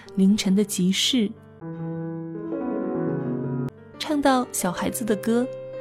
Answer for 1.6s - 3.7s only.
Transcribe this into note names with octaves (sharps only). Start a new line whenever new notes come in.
E3
E3
G#3
E4
C#4
B3
G#3
F#3
E3
C#3
B2
C#3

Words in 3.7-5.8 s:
唱到小孩子的歌，